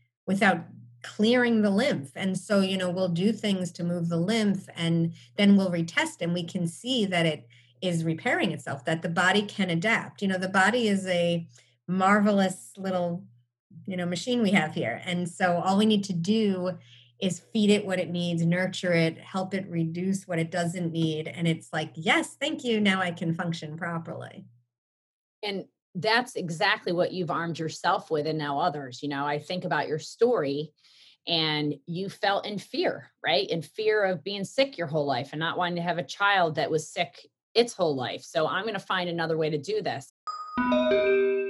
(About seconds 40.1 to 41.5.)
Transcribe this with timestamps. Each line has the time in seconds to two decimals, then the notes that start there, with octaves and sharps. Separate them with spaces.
40.27 D#6
40.58 B3
40.72 D#5
40.91 G4
41.06 E7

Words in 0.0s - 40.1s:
without clearing the lymph. And so, you know, we'll do things to move the lymph and then we'll retest and we can see that it is repairing itself, that the body can adapt. You know, the body is a marvelous little, you know, machine we have here. And so all we need to do is feed it what it needs, nurture it, help it reduce what it doesn't need. And it's like, yes, thank you. Now I can function properly. And that's exactly what you've armed yourself with and now others. You know, I think about your story and you felt in fear, right? In fear of being sick your whole life and not wanting to have a child that was sick its whole life. So I'm going to find another way to do this.